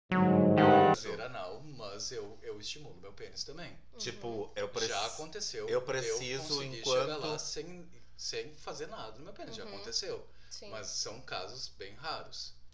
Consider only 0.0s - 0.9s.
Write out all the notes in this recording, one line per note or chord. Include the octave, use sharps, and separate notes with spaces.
G1 G#2 F#3
G2 D#3 G4 F#5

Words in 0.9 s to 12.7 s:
prazer anal, mas eu, eu estimulo meu pênis também. Tipo, eu preciso. Já aconteceu. eu preciso, conseguir enquanto- chegar lá sem, sem fazer nada no meu pênis. Já Uhum. aconteceu. Sim. Mas são casos bem raros.